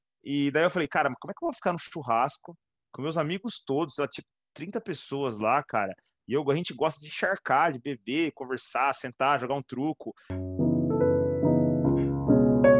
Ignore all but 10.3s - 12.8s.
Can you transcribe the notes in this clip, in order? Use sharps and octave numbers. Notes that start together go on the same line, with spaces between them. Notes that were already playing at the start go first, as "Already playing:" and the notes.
Already playing: F#2
C#3 E3 B3 D#4
A4
F#2 B4
C#3 E3 B3 D#4
C#2
B2 G#3 C#4
C#5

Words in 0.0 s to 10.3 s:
E daí eu falei, cara, mas como é que eu vou ficar no churrasco com meus amigos todos, tipo 30 pessoas lá, cara? E eu, a gente gosta de encharcar, de beber, conversar, sentar, jogar um truco.